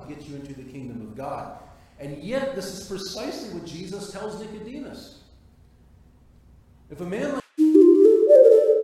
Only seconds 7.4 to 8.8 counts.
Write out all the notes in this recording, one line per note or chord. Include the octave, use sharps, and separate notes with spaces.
D#4
G4
F4
G4
A4
D5
C5
A#4
A4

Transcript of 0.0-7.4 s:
to get you into the kingdom of God? And yet, this is precisely what Jesus tells Nicodemus. If a man